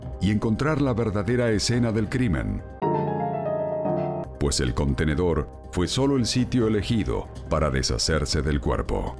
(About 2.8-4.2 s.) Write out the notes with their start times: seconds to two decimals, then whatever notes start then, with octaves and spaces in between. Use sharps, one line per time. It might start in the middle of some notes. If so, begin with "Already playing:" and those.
2.82 F#2 D3 F3 G#3 A#5
2.94 A5
3.07 G#5
3.20 F5
3.33 E5
3.45 D#5
3.60 D#5
3.72 D#5
3.85 F2 D3 F#3 D#5
3.97 E5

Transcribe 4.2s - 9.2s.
pues el contenedor fue solo el sitio elegido para deshacerse del cuerpo.